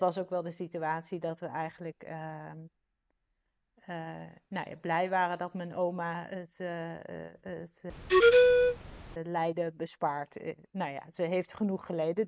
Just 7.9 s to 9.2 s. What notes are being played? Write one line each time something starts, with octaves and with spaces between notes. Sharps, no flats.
F#4
A#4
B4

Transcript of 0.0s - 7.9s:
was ook wel de situatie dat we eigenlijk ehm, nou ja, blij waren dat mijn oma het, het